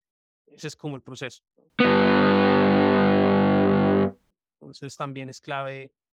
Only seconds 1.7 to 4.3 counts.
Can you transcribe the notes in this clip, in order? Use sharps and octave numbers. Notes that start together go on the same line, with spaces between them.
G2 B3